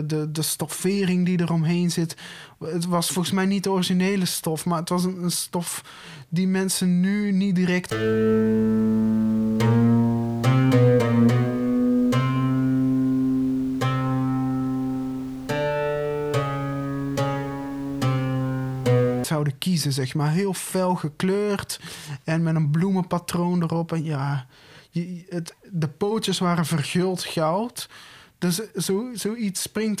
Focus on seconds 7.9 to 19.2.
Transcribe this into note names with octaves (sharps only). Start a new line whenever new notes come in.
A2 A3
A#2 A#3
C3 C4
B2 B3
A#2 A#3
B2 B3
C3 C4
C3 C4
D3 D4
C#3 C#4
C#3 C#4
C3 C4
B2 B3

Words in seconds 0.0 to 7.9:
de, de stoffering die eromheen zit. Het was volgens mij niet de originele stof, maar het was een, een stof die mensen nu niet direct